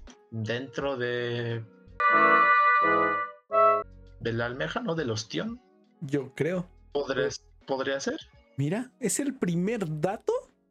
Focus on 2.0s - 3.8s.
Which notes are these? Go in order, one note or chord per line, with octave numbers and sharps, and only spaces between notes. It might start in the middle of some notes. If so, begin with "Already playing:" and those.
Already playing: B4 D5
F#2 E3 A3
G#2 E3 G#3
G#2 G#3 C#5 E5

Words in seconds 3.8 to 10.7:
de la almeja, ¿no? Del ostión. Yo creo. Podría, podría ser. Mira, es el primer dato